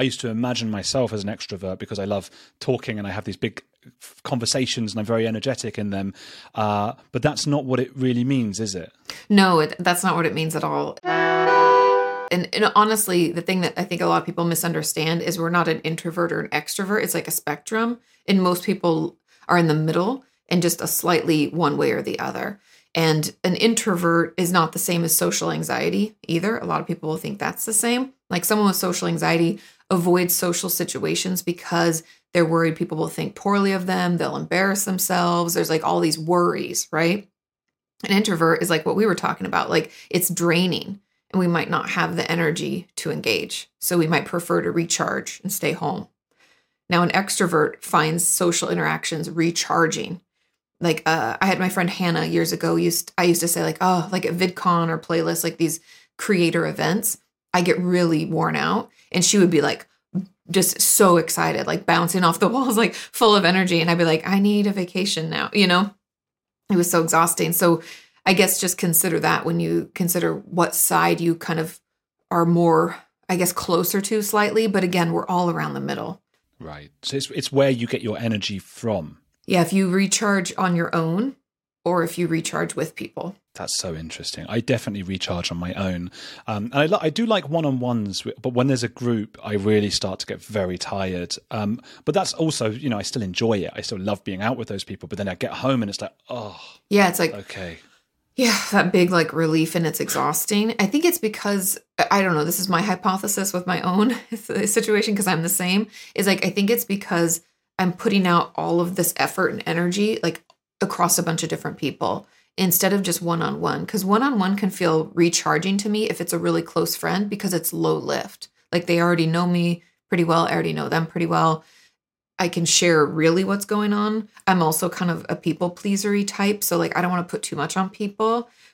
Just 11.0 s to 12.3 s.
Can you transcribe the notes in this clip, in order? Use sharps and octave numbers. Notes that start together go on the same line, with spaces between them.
E3 F#4
G4 B4